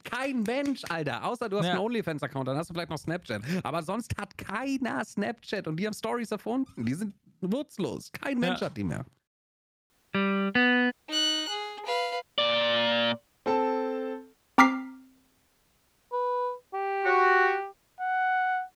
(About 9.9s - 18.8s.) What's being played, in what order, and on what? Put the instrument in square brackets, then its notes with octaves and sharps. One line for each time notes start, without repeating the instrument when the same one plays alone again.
[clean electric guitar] G3
B3
[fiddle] D#4 F#6
G#4
B4 F5
[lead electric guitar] A#2 D5
[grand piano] C4 A4 A5
[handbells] C4 A#5 D6 F6 B6 C7
[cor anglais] B4
G4
[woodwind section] F#4
[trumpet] F#5